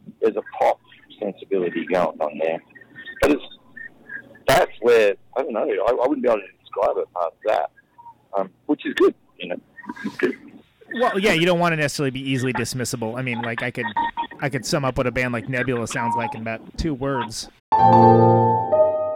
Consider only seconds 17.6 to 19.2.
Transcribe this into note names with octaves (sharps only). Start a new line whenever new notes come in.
A5
A#2 F3 A#3 G5
A5
G5
D#5